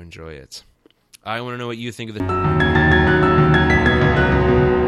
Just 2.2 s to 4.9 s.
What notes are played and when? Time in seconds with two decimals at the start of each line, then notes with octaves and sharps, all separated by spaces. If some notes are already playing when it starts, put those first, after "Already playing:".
Already playing: F#2
2.29 F#3 E6
2.44 D#2
2.60 C#3 G#6
2.75 D#2 A6
2.91 F#3 G#6
3.07 D#2 F#6
3.23 C#3 E6
3.38 D#2
3.54 F#3 G#6
3.70 C#2 B6
3.85 B2 G#6
4.02 C#2
4.16 F#3 F#6
4.32 C#2
4.48 B2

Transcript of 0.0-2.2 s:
enjoy it. I want to know what you think of the